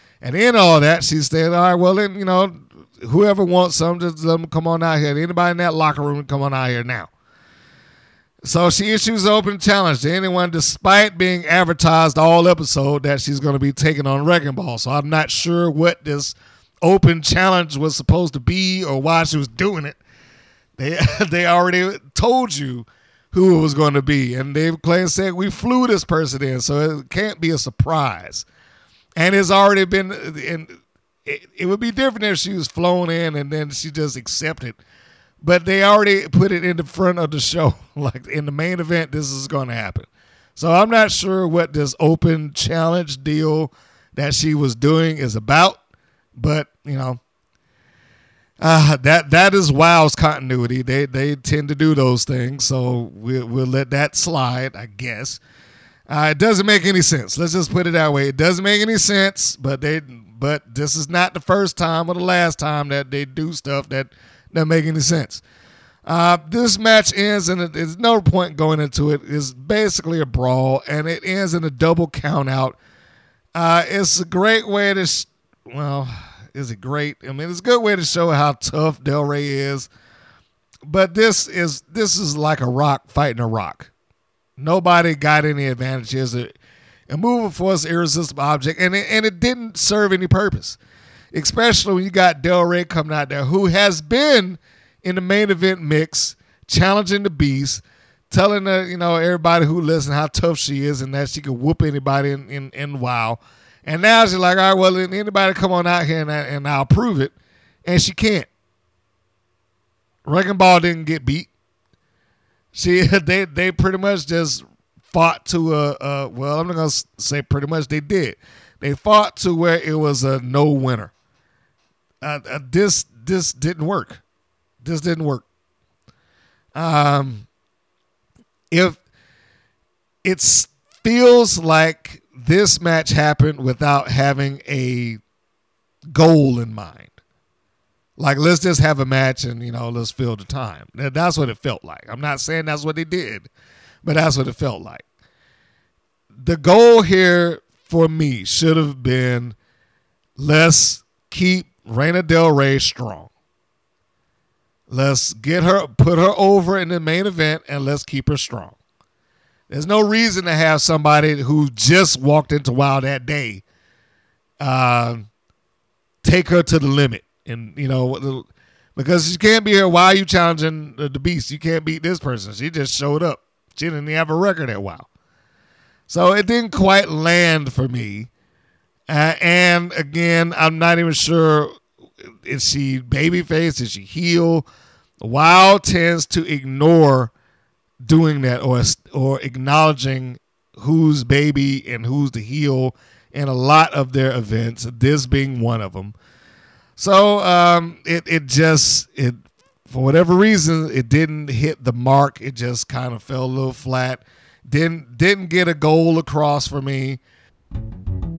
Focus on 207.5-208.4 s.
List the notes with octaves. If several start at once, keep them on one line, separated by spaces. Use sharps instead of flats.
F1 A2
F#2
A#1 F#2
G2 E3